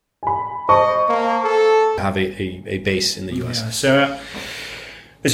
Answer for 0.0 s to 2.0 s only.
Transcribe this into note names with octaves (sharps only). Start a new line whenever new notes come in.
G#5 B5
C5 D#5 A5 C#6
A#3
A4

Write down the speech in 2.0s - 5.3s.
have a, a, a base in the US? Yeah, so, uh, as